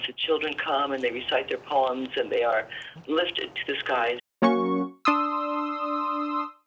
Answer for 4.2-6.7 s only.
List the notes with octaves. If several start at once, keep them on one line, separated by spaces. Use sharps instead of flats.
F#3 A#3 C#4 F#4 C#6
D4 C6 D#6 E6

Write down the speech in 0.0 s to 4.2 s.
The children come and they recite their poems, and they are lifted to the skies.